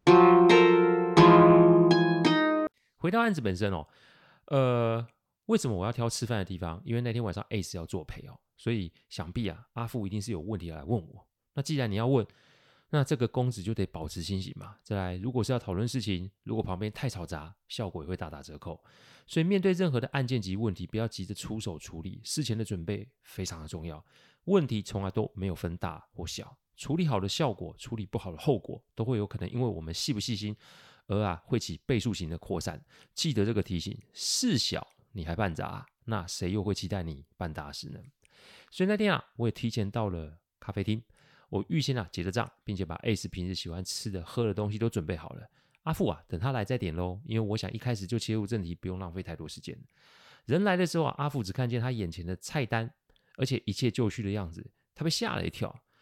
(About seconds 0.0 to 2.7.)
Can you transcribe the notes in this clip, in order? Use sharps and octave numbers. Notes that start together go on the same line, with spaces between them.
F3 F#3
A4 A#4 C5 A#5
E3 F3 G#3
G#5
D#4 D#5